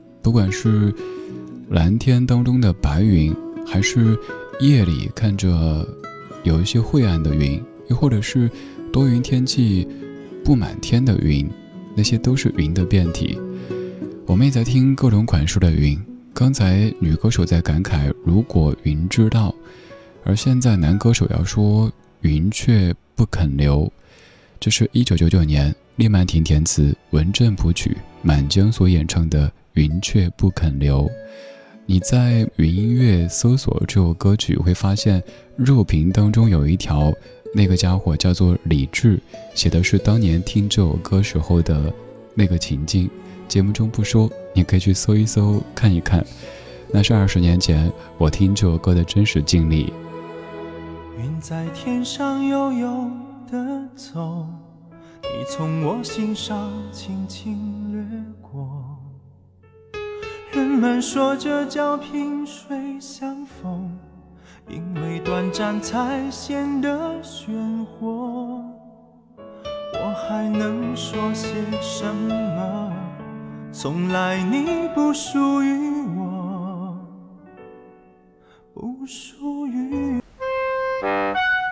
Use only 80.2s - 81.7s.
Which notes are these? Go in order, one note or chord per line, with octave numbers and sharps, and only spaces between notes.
C5
G2
F#5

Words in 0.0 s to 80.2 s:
不管是蓝天当中的白云，还是夜里看着有一些晦暗的云，又或者是多云天气布满天的云，那些都是云的变体。我们也在听各种款式的云。刚才女歌手在感慨：“如果云知道。”而现在，男歌手要说“云却不肯留”，这是一九九九年列曼婷填词、文振谱曲、满江所演唱的《云却不肯留》。你在云音乐搜索这首歌曲，会发现热评当中有一条，那个家伙叫做李志，写的是当年听这首歌时候的那个情境。节目中不说，你可以去搜一搜看一看，那是二十年前我听这首歌的真实经历。云在天上悠悠的走，你从我心上轻轻掠过。人们说这叫萍水相逢，因为短暂才显得鲜活。我还能说些什么？从来你不属于我，不属于